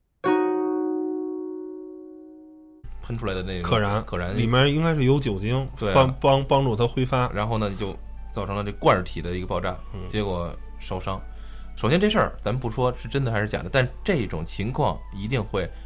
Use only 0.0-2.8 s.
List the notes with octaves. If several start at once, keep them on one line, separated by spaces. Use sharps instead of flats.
D#4 F#4 C#5